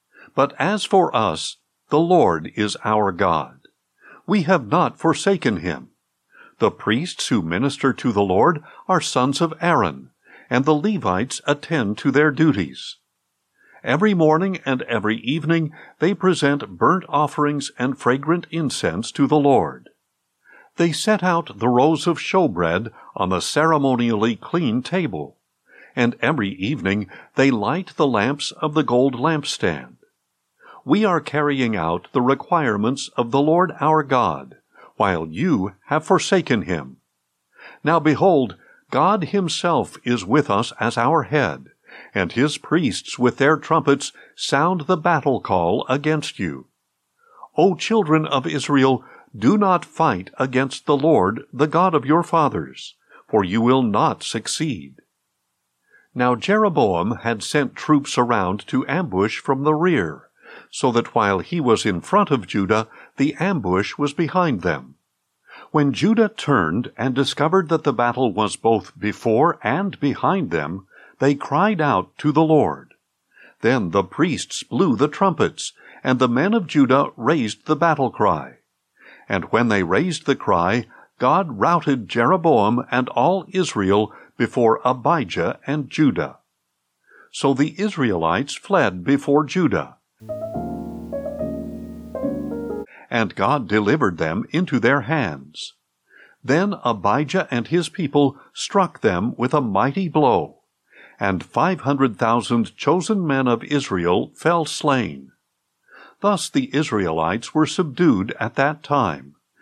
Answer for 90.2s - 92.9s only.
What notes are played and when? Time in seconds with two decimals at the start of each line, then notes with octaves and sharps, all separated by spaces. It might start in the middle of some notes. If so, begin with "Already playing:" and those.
Already playing: A2 A3
90.29 D#5
90.41 E5
90.54 D#2 C#3 F3 A3 F5
91.12 C#5
91.26 D5
91.38 D#2 C#3 F3 A3 D#5
92.15 C5
92.23 D2 D3 G3 B3 C#5
92.51 A#4
92.70 G#4